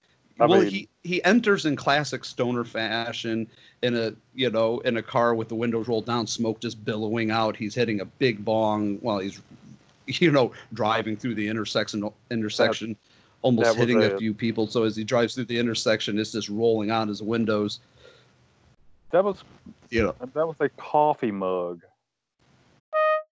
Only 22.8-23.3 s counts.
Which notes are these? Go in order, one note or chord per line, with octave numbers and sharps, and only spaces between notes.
D#5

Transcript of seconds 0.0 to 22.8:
I well, mean- he he enters in classic stoner fashion in a you know in a car with the windows rolled down, smoke just billowing out. He's hitting a big bong while he's you know driving through the intersection intersection, almost that hitting a, a- few people. So as he drives through the intersection, it's just rolling out his windows. That was You know, that was a coffee mug.